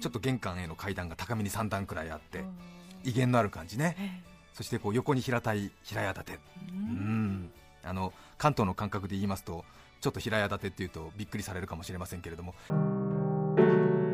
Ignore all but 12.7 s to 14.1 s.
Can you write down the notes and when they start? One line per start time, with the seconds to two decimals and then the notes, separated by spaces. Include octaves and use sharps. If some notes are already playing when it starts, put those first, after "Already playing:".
Already playing: C2 D#3
13.11 C3
13.57 C#2 F#3 A3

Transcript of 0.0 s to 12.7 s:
ちょっと玄関への階段が高めに3段くらいあって 威厳のある感じね。えそしてこう横に平たい平屋建て。ーううんん。あの関東の感覚で言いますとちょっと平屋建てっていうとびっくりされるかもしれませんけれども